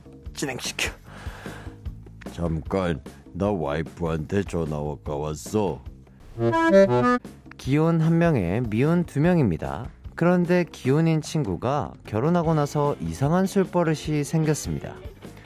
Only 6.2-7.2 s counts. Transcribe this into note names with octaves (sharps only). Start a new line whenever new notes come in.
A#2
E4
G3
B2
B3